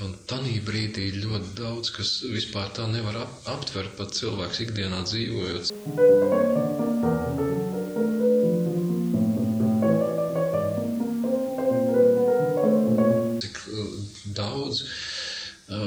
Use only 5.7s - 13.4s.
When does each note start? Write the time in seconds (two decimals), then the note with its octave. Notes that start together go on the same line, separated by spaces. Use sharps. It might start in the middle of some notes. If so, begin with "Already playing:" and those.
Already playing: G#3
5.85 D3
5.97 B4
6.09 G2
6.22 C5
6.32 A#3 C#5
6.55 D3 D5
6.79 A#3 D5
7.02 E2 A#4
7.25 C#3
7.38 A4
7.49 F#3
7.72 D4 A#4
7.96 A3 A#4
8.19 D4 B4
8.43 F3
8.66 F3
8.89 A#3
9.13 A2
9.37 A2
9.60 A2
9.82 E3 C#5
10.01 D5
10.07 E3
10.18 D5
10.30 E3
10.35 C#5
10.52 G#2 D5
10.77 A#3
11.00 A#3
11.23 C4 C5
11.46 C4
11.58 C5
11.70 A#2
11.88 A#4
11.94 G3 B4
12.17 B3
12.28 A#4
12.39 D3
12.57 C#5
12.63 A3 C5
12.87 A#2
12.98 C#5
13.09 A#2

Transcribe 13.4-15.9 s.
cik uh, daudz